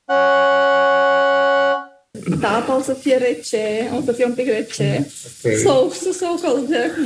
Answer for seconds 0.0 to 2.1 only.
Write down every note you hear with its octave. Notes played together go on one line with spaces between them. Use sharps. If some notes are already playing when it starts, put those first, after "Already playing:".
C#4 F#5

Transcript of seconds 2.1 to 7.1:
Da, apa o să fie rece, o să fie un pic rece. Ok. Soğuk su soğuk olacak.